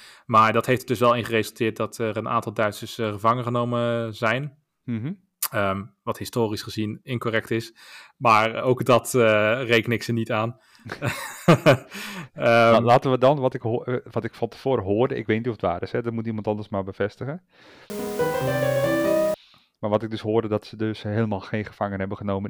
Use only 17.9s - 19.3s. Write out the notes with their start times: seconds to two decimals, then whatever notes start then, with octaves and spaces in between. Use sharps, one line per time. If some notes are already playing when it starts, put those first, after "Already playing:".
Already playing: G#3 A#4
17.99 B3
18.19 D#3 B4
18.34 C5
18.41 C3
18.47 D5
18.62 C4 C#5
18.76 C#5
18.83 E3 D5
19.04 G3 D#5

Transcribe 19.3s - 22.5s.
Maar wat ik dus hoorde, dat ze dus helemaal geen gevangen hebben genomen.